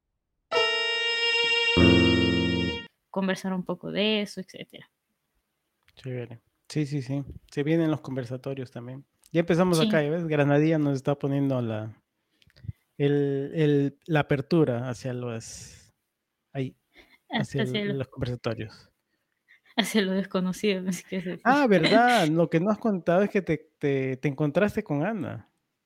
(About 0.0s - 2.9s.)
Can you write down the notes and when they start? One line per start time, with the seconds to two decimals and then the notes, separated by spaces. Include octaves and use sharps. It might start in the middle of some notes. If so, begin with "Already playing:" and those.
0.53 A4 A#4 E5
1.77 F2 A2